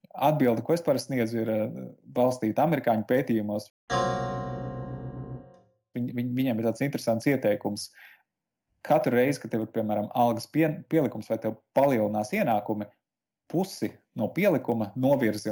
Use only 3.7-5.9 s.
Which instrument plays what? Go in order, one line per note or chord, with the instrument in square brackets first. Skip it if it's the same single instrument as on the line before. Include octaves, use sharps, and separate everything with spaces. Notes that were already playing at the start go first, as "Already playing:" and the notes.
[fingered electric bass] F#1 C2 B2 [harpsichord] F3 F#3 A#3